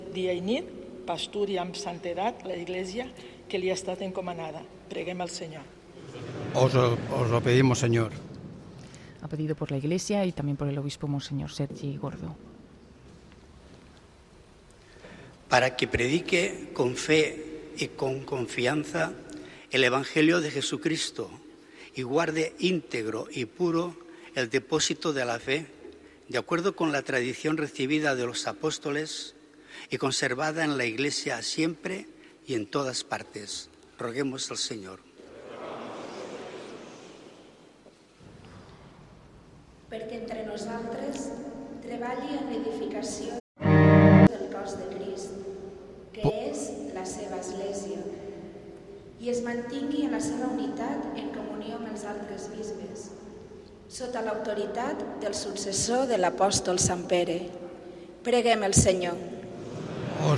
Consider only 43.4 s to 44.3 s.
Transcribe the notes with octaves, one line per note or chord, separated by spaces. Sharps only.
G2 D#3 F#3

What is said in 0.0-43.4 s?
dia i nit, pasturi amb santedat la Iglesia que li ha estat encomanada. Preguem al Senyor. Os lo, os lo pedimos, Señor. Ha pedido por la Iglesia y también por el obispo Monseñor Sergi Gordo. Para que predique con fe y con confianza el Evangelio de Jesucristo y guarde íntegro y puro el depósito de la fe, de acuerdo con la tradición recibida de los apóstoles y conservada en la Iglesia siempre y en todas partes. Roguemos al Señor. perquè entre nosaltres treballi en l'edificació